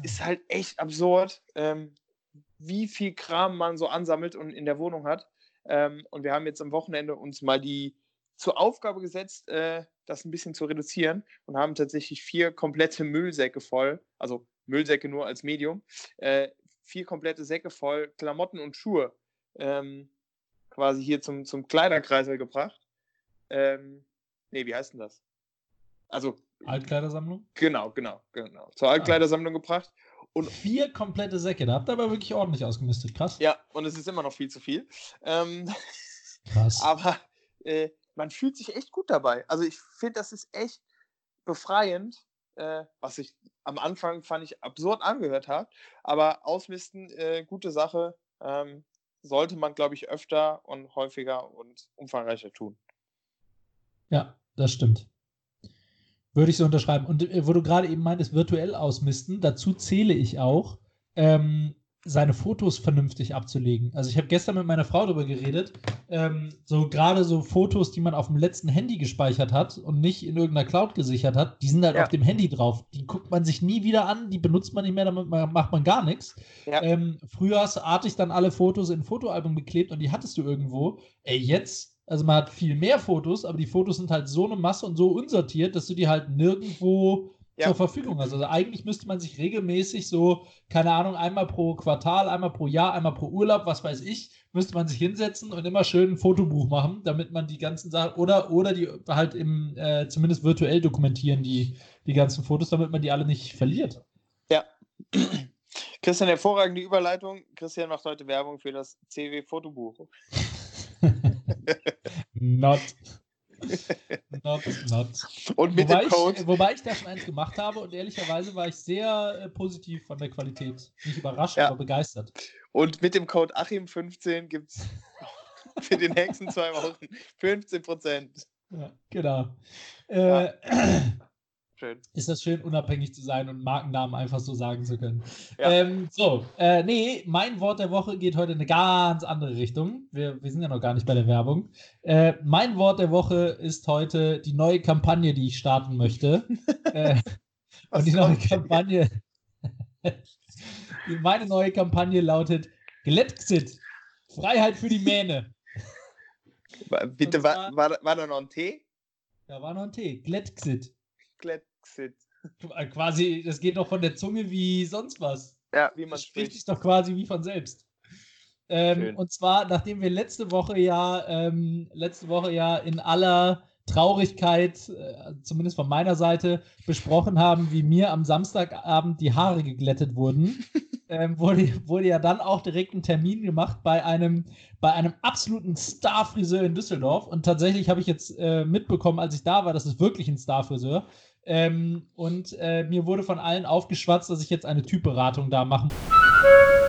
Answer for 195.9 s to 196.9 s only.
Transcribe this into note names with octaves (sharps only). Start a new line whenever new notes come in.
E6
F#6
F6
C#5